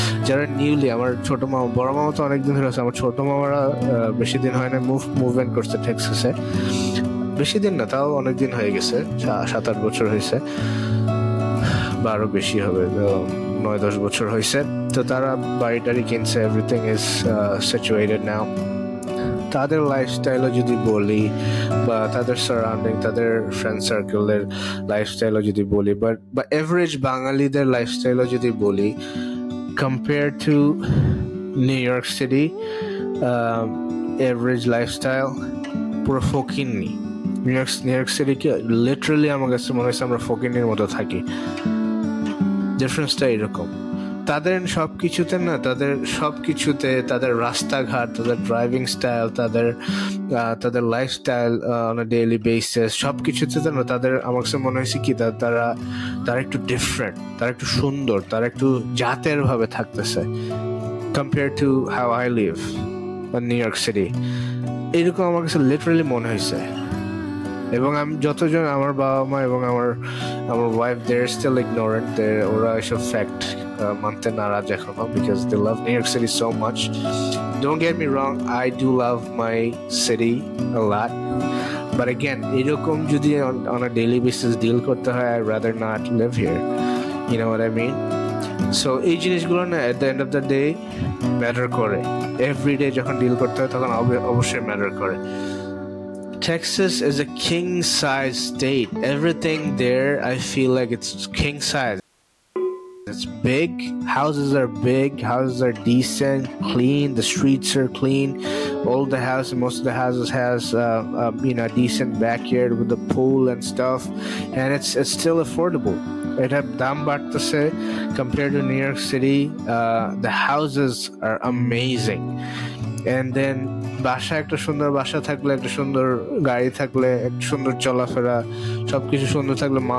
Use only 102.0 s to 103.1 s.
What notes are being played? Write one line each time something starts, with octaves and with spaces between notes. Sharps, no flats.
F#4